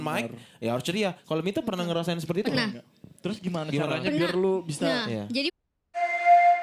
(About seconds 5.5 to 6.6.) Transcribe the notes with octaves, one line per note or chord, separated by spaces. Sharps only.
F5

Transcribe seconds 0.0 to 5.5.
mic ya harus ceria. Kalau Mita pernah ngerasain seperti itu? Pernah. Terus gimana, Gimana? caranya biar lu bisa? Nah, Iya. jadi